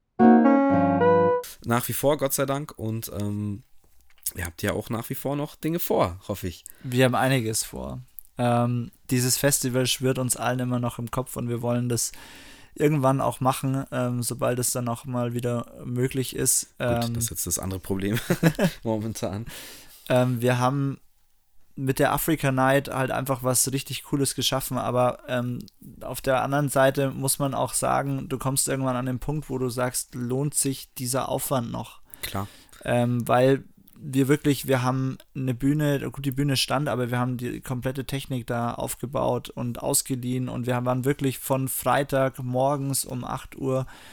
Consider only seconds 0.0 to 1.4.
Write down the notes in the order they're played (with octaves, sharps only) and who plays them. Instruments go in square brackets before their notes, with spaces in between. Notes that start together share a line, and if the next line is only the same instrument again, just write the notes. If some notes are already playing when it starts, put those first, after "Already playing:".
[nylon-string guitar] A#3 C4 D#4 [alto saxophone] F#4
[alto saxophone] C#4
[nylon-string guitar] G2 F3
[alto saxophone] B4